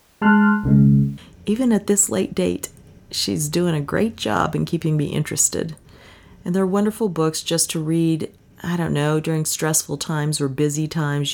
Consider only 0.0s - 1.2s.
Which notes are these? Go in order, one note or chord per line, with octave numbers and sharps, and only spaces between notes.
G#3 A5 C6 F6 F#6
B1 C#3 G#3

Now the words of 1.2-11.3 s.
even at this late date, she's doing a great job in keeping me interested. And they're wonderful books just to read, I don't know, during stressful times or busy times.